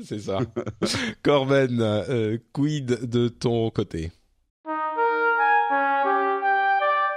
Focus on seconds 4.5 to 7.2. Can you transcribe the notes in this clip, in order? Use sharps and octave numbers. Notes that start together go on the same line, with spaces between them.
D#4
A#4
G#5
C#4
G4
G5
D5